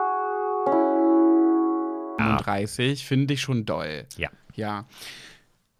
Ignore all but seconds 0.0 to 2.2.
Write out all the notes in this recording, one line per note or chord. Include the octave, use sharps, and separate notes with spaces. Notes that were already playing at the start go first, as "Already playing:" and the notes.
Already playing: F#4 G#4
C#4
E4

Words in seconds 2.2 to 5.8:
35 finde ich schon doll. Ja. Ja.